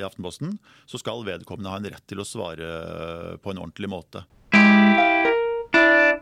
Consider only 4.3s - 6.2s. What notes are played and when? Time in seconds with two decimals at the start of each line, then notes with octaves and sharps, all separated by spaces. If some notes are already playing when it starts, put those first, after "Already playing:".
4.54 G#3 E4 G4
4.98 F5
5.25 A#4
5.74 D4 E4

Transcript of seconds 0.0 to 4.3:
i Aftenposten, så skal vedkommende ha en rett til å svare eh, på en ordentlig måte.